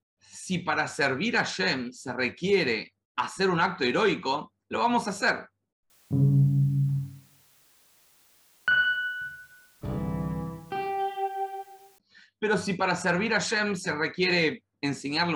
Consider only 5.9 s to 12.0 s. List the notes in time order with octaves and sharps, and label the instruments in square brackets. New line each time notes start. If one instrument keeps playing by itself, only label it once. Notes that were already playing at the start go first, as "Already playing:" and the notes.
[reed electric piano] G2 C#3
F#6
[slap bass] C2 G#2 D3 [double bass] E3
[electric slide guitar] G4